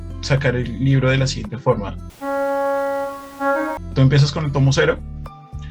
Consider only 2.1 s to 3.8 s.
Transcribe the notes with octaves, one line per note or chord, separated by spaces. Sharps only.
C#4
C#4
D#4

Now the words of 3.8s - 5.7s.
Tú empiezas con el tomo cero